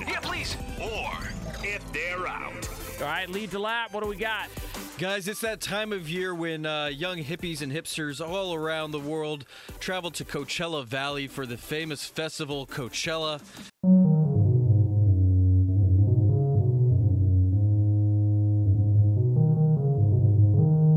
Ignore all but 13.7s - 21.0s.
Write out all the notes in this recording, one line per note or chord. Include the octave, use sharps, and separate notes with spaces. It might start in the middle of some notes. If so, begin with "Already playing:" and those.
F#3
D#3
C#3
G#2
B2
G#2
G#2
F#2
F#2
G#2
F#2
G#2
B2
G#2
C#3
G#2
B2
F#2
G#2
F#2
F#2
G#2
F#2
G#2
G#2
B2
D#3
D#3
C#3
G#2
B2
G#2
G#2
C#3
D#3